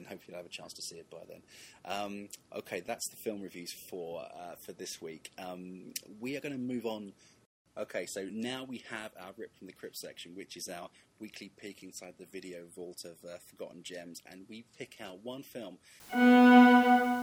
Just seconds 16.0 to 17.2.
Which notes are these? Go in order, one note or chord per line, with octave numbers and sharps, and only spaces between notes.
B3 F#5